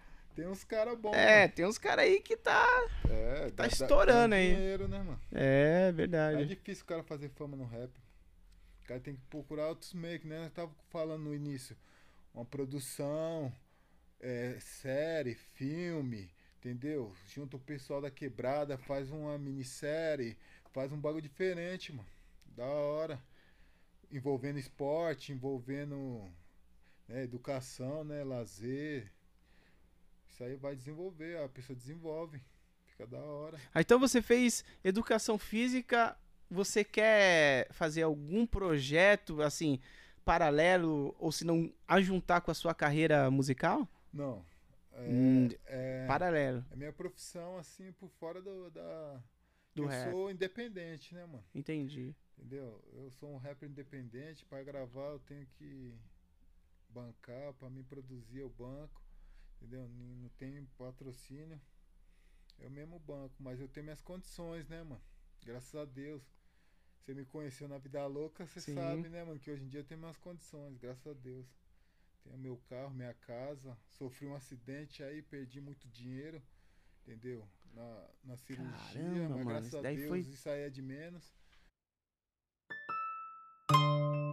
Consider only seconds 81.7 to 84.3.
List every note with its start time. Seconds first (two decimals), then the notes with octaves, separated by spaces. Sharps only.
82.70 A6
82.89 E6
83.69 D3 C6 D#6
84.13 E7